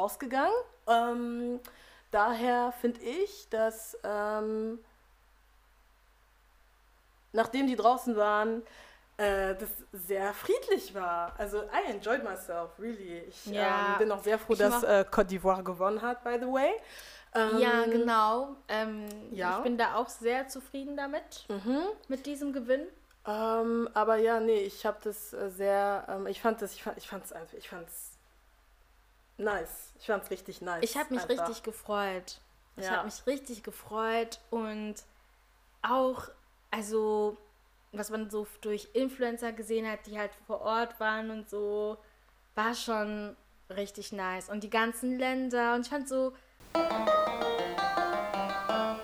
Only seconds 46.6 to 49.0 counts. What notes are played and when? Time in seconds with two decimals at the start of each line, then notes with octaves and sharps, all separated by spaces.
46.75 E4
46.90 A3
47.07 D#5
47.27 A#3
47.41 A#4
47.58 F3
47.78 G4
47.97 F4
48.13 G#3
48.34 G3
48.49 G4
48.69 A3